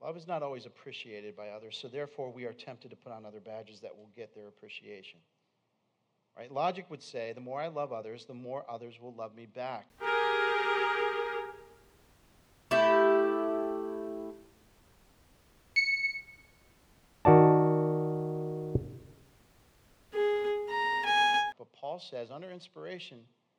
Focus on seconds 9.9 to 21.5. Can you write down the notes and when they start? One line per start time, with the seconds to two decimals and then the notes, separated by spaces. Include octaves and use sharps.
10.00 G4 G#4 A#4
12.71 A3 E4 G4
15.76 C#7
17.25 D#3 F#4 D5 A5
20.14 G#4
20.70 A#5
21.05 G#5